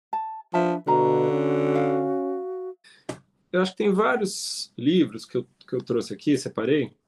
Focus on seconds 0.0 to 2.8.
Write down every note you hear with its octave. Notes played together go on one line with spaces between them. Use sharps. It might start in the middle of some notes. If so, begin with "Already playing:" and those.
A5
F3 D4 B4 E5 A5
B2 D3 F#4 B4 F5 A#5
C#4
F5